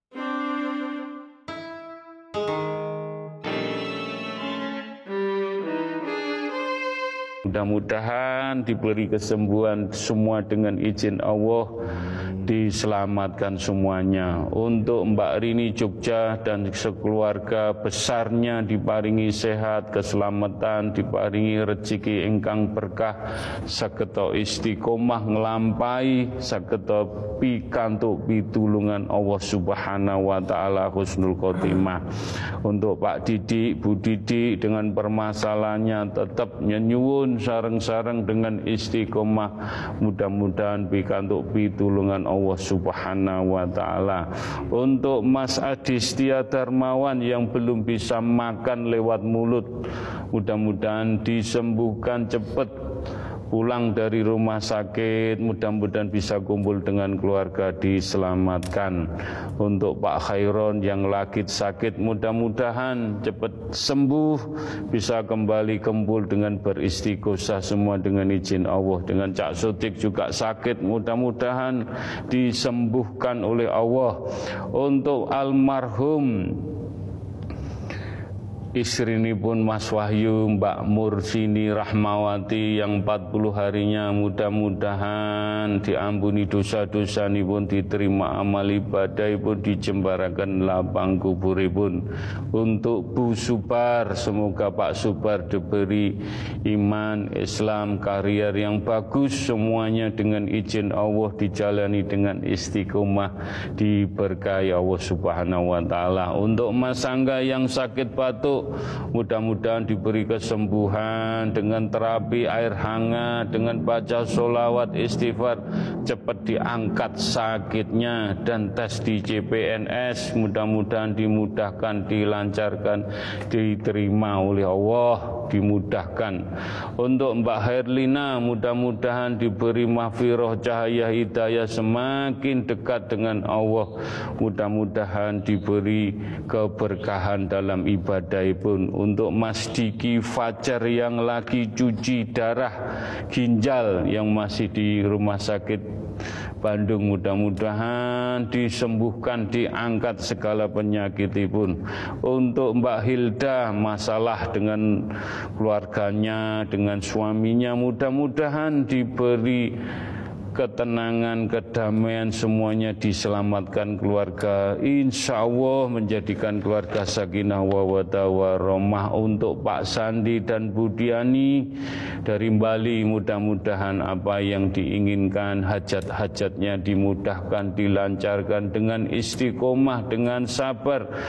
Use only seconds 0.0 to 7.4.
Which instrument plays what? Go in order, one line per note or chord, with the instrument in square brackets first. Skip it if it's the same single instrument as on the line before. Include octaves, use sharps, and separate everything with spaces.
[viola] C4 D4
[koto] E4
G#3
D#3
[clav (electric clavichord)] A#1 D#3 G3 [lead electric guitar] A3 A4 [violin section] C#4 E6
[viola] C#4 [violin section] C6 A6
[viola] G3
E3 D#4
D4 G#4
C5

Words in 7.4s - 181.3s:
Mudah-mudahan diberi kesembuhan semua dengan izin Allah diselamatkan semuanya. Untuk Mbak Rini Jogja dan sekeluarga besarnya diparingi sehat, keselamatan, diparingi rezeki ingkang berkah, saketo istiqomah ngelampai, saketo pikantuk pitulungan Allah Subhanahu wa taala husnul khotimah. Untuk Pak Didik, Bu Didik dengan permasalahannya tetap nyenyuwun sareng-sareng dengan istiqomah. Mudah-mudahan pikantuk pitulungan Allah Subhanahu wa taala. Untuk Mas Adistia Darmawan yang belum bisa makan lewat mulut, mudah-mudahan disembuhkan cepat pulang dari rumah sakit mudah-mudahan bisa kumpul dengan keluarga diselamatkan. Untuk Pak Khairon yang lagi sakit mudah-mudahan cepat sembuh bisa kembali kumpul dengan beristighosah semua dengan izin Allah. Dengan Cak Sutik juga sakit mudah-mudahan disembuhkan oleh Allah. Untuk almarhum istri ini pun Mas Wahyu Mbak Mursini Rahmawati yang 40 harinya mudah-mudahan diampuni dosa-dosa pun diterima amal ibadah pun dijembarakan lapang kubur pun. Untuk Bu Subar semoga Pak Subar diberi iman Islam karier yang bagus semuanya dengan izin Allah dijalani dengan istiqomah diberkahi Allah Subhanahu wa taala. Untuk Mas Angga yang sakit batuk Mudah-mudahan diberi kesembuhan dengan terapi air hangat, dengan baca solawat istighfar, cepat diangkat sakitnya dan tes di CPNS. Mudah-mudahan dimudahkan, dilancarkan, diterima oleh Allah, dimudahkan. Untuk Mbak Herlina, mudah-mudahan diberi mahfirah cahaya hidayah semakin dekat dengan Allah. Mudah-mudahan diberi keberkahan dalam ibadah pun untuk Mas Diki Fajar yang lagi cuci darah ginjal yang masih di rumah sakit Bandung. Mudah-mudahan disembuhkan diangkat segala penyakit pun. Untuk Mbak Hilda masalah dengan keluarganya dengan suaminya mudah-mudahan diberi ketenangan, kedamaian semuanya diselamatkan keluarga. Insya Allah menjadikan keluarga sakinah wawata waromah untuk Pak Sandi dan Budiani dari Bali. Mudah-mudahan apa yang diinginkan hajat-hajatnya dimudahkan, dilancarkan dengan istiqomah, dengan sabar.